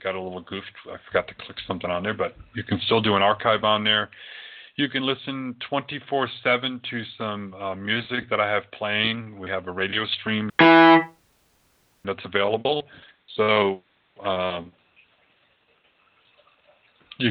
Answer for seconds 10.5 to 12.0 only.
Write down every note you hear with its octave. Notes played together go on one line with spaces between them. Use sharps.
E3